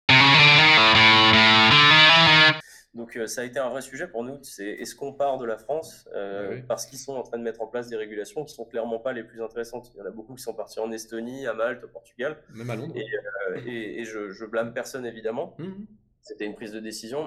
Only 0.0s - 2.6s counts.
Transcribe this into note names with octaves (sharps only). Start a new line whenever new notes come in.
C3
C#3
D#3
D3
D#3
A2
A2
A2
D3
D#3
E3
D#3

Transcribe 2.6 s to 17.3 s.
Donc euh, ça a été un vrai sujet pour nous. C'est est-ce qu'on part de la France euh, parce qu'ils sont en train de mettre en place des régulations qui sont clairement pas les plus intéressantes? Il y en a beaucoup qui sont partis en Estonie, à Malte, au Portugal. Même à Londres. Et, et, je, je, blâme personne évidemment. Mmh. C'était une prise de décision.